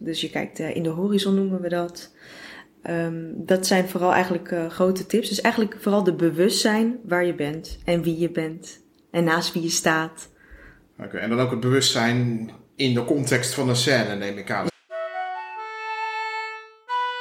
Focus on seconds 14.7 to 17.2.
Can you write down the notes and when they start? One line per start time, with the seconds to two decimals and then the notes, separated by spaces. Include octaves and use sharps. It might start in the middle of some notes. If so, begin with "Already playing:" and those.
14.91 F#4 E5
15.13 F#5
15.35 A5
15.58 A4
16.89 B4 B5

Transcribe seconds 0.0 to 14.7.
Dus je kijkt in de horizon noemen we dat. Um, dat zijn vooral eigenlijk grote tips. Dus eigenlijk vooral de bewustzijn waar je bent en wie je bent en naast wie je staat. Oké, en dan ook het bewustzijn in de context van een scène, neem ik aan.